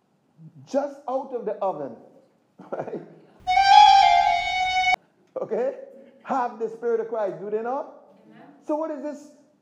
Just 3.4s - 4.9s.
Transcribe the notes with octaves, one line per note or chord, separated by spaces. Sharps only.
F#5
G5
G#5
G5
F5
F#5